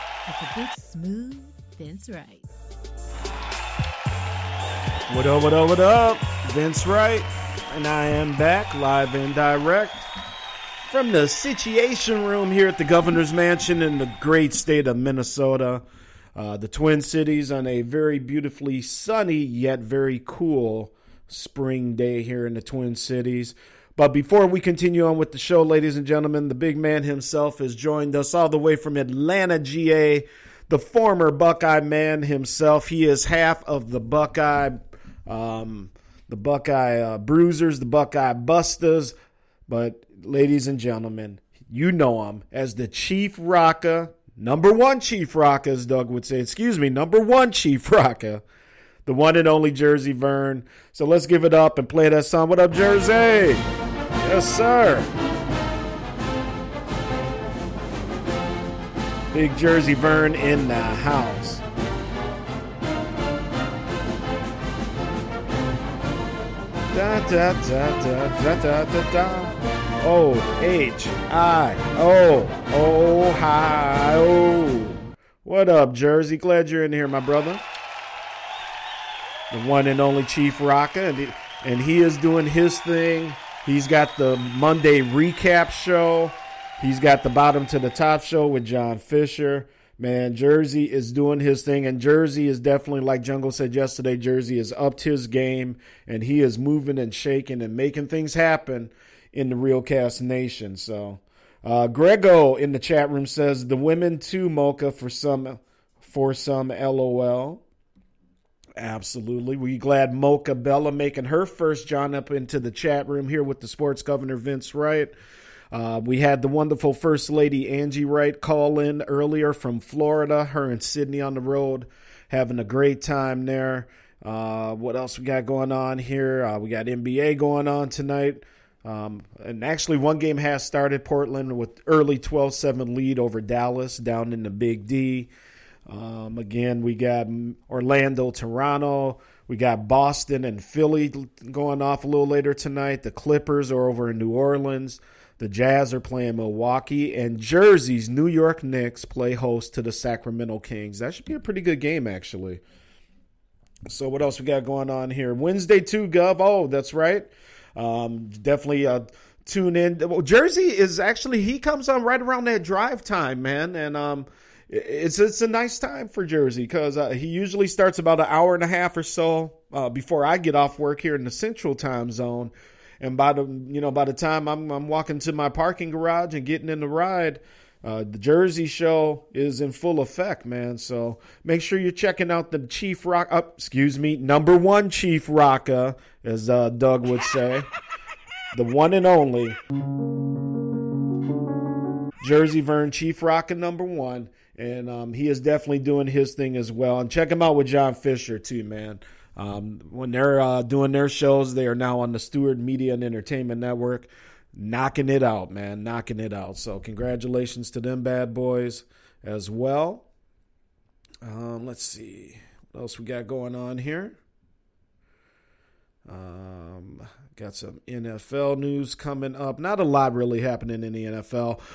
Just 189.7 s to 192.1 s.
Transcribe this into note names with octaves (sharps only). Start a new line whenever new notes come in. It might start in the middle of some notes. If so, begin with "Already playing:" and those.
Already playing: C#3
C#3
A#3
C#3
C#3
A#3
A#3
C#3
F#3
D3
C#4
C#4
F#4